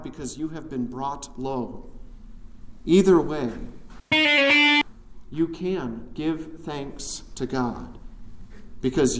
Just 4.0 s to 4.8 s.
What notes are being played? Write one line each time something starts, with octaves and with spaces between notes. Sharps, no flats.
D#4
D4
C#4
D4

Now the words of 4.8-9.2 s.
you can give thanks to God because